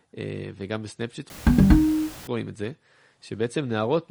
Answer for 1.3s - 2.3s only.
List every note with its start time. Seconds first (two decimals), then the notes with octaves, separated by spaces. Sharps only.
1.47 B3
1.58 G3
1.70 D#4